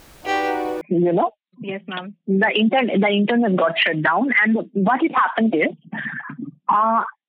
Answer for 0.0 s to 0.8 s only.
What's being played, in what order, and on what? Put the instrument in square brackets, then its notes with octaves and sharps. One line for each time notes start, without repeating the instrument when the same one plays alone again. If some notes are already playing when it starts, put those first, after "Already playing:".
[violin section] D#4 F#4 B4 D5 [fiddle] G4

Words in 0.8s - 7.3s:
You know, Yes, ma'am. the internet the internet got shut down, and what it happened is, uh,